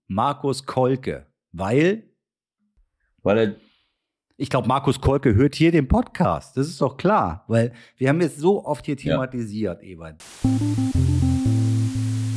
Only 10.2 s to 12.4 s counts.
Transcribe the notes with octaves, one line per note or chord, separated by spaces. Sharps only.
A2 C4
D4
C4
F2 C3 C4
D4
C4
A2
A2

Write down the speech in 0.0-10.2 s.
Markus Kolke, weil Weil er ich glaube, Markus Kolke hört hier den Podcast. Das ist doch klar, weil wir haben jetzt so oft hier Ja. thematisiert, Ewald.